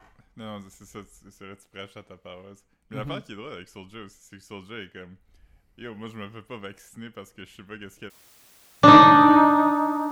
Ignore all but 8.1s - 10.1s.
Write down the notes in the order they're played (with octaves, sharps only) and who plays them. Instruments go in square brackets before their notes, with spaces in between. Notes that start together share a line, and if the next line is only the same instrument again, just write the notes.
[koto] D4 D#4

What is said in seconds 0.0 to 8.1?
Non, non, c'est ça, c'est vrai, tu prêches à ta paroisse. Mais Mhm. l'affaire qui est drôle avec Soulja aussi, c'est que Soulja est comme Yo, moi je me fais pas vacciner parce que je sais pas qu'est-ce qu'il y